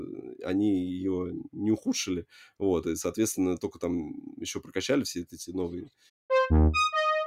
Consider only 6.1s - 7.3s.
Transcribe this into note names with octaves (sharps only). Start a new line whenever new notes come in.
C5
D#2
D#6
D#5